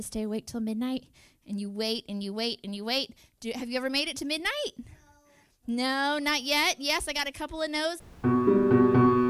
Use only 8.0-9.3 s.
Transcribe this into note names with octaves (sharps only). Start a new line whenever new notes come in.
B2
G3
B2
B2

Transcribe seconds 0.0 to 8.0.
stay awake till midnight? And you wait and you wait and you wait. Do, have you ever made it to midnight? No, not yet. Yes, I got a couple of no's